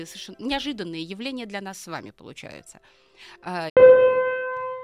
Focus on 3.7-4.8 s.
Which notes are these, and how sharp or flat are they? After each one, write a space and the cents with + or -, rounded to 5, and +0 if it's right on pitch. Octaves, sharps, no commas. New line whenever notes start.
C5 -40